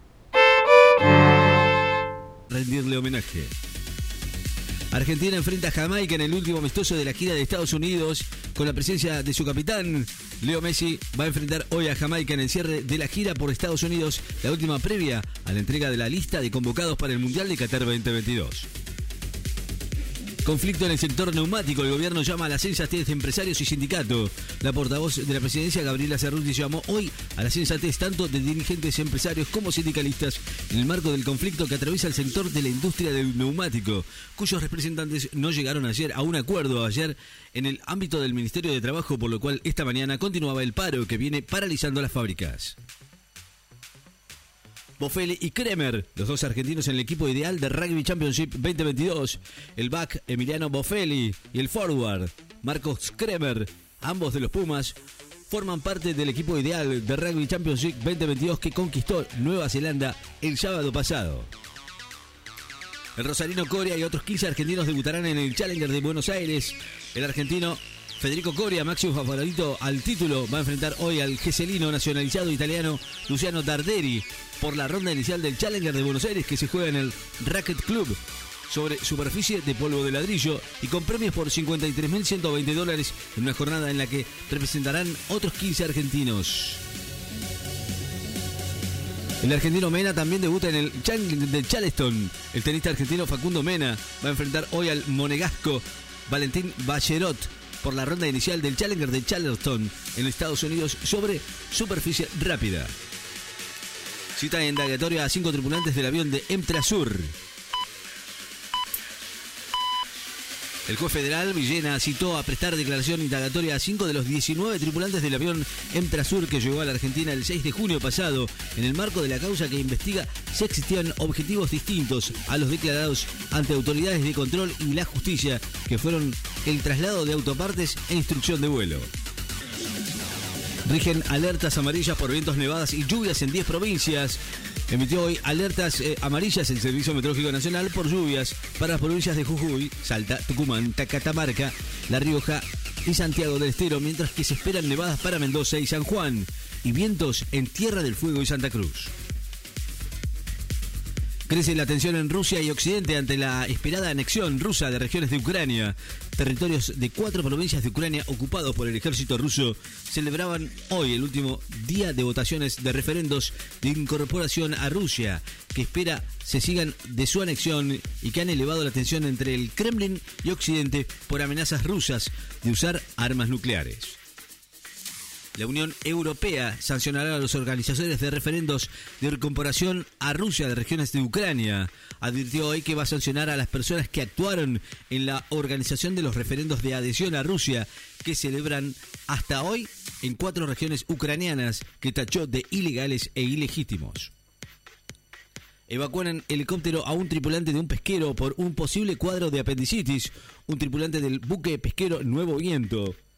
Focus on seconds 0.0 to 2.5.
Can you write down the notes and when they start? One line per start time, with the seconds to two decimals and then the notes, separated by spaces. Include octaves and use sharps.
0.33 A4 C5
0.67 B4 D5
1.00 G2 D3 F#3 A4 C5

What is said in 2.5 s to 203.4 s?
rendirle homenaje. Argentina enfrenta a Jamaica en el último amistoso de la gira de Estados Unidos con la presencia de su capitán. Leo Messi va a enfrentar hoy a Jamaica en el cierre de la gira por Estados Unidos, la última previa a la entrega de la lista de convocados para el Mundial de Qatar 2022. Conflicto en el sector neumático. El gobierno llama a las sensatez de empresarios y sindicatos. La portavoz de la presidencia, Gabriela Cerruti, llamó hoy a la sensatez tanto de dirigentes empresarios como sindicalistas en el marco del conflicto que atraviesa el sector de la industria del neumático, cuyos representantes no llegaron ayer a un acuerdo ayer en el ámbito del Ministerio de Trabajo, por lo cual esta mañana continuaba el paro que viene paralizando las fábricas. Bofelli y Kremer, los dos argentinos en el equipo ideal de Rugby Championship 2022. El back Emiliano Bofelli y el forward Marcos Kremer, ambos de los Pumas, forman parte del equipo ideal de Rugby Championship 2022 que conquistó Nueva Zelanda el sábado pasado. El Rosarino Coria y otros 15 argentinos debutarán en el Challenger de Buenos Aires. El argentino Federico Coria, máximo favorito al título, va a enfrentar hoy al geselino nacionalizado italiano Luciano Darderi por la ronda inicial del Challenger de Buenos Aires que se juega en el Racket Club sobre superficie de polvo de ladrillo y con premios por 53.120 dólares en una jornada en la que representarán otros 15 argentinos. El argentino Mena también debuta en el de Charleston. El tenista argentino Facundo Mena va a enfrentar hoy al monegasco Valentín Ballerot por la ronda inicial del Challenger de Charleston en Estados Unidos sobre superficie rápida. Cita indagatoria a cinco tripulantes del avión de Emtrasur. El juez federal Villena citó a prestar declaración indagatoria a cinco de los 19 tripulantes del avión Emtrasur que llegó a la Argentina el 6 de junio pasado en el marco de la causa que investiga si existían objetivos distintos a los declarados ante autoridades de control y la justicia que fueron el traslado de autopartes e instrucción de vuelo. Rigen alertas amarillas por vientos nevadas y lluvias en 10 provincias. Emitió hoy alertas eh, amarillas el Servicio Meteorológico Nacional por lluvias para las provincias de Jujuy, Salta, Tucumán, Catamarca, La Rioja y Santiago del Estero, mientras que se esperan nevadas para Mendoza y San Juan y vientos en Tierra del Fuego y Santa Cruz. Crece la tensión en Rusia y Occidente ante la esperada anexión rusa de regiones de Ucrania. Territorios de cuatro provincias de Ucrania ocupados por el ejército ruso celebraban hoy el último día de votaciones de referendos de incorporación a Rusia, que espera se sigan de su anexión y que han elevado la tensión entre el Kremlin y Occidente por amenazas rusas de usar armas nucleares. La Unión Europea sancionará a los organizadores de referendos de incorporación a Rusia de regiones de Ucrania. Advirtió hoy que va a sancionar a las personas que actuaron en la organización de los referendos de adhesión a Rusia que celebran hasta hoy en cuatro regiones ucranianas que tachó de ilegales e ilegítimos. Evacuan en helicóptero a un tripulante de un pesquero por un posible cuadro de apendicitis. Un tripulante del buque pesquero Nuevo Viento